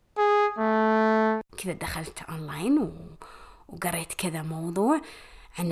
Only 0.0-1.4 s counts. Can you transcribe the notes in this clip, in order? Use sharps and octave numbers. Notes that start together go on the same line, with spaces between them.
G#4
A3